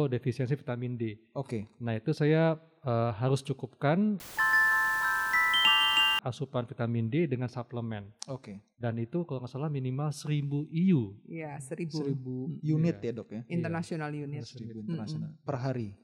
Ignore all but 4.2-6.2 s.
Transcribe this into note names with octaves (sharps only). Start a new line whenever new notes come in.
A5 C6 E6 G6 A6
A6
A5 C6 E6 G6
B5 E6 G6
B5 E6 G6 B6
G7
A5 D6 G6 F7
G7
A5 D6 G6 F7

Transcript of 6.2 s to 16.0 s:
asupan vitamin D dengan suplemen. oke. Dan itu kalau nggak salah minimal 1000 IU Ya, seribu Seribu Hmm, unit iya. ya dok ya? international unit Seribu Mm-mm. internasional per hari.